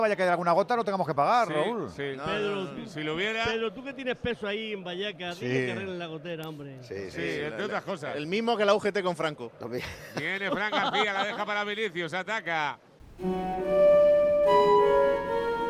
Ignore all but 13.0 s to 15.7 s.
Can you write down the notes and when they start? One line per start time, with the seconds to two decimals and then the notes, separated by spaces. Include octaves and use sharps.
13.21 F#3 F#4
13.62 D5
14.45 G#4 B5
14.79 A#4 C#5
15.28 A#4